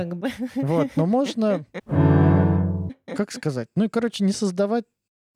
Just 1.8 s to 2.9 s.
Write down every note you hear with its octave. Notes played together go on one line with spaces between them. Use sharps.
F#2 D3 E3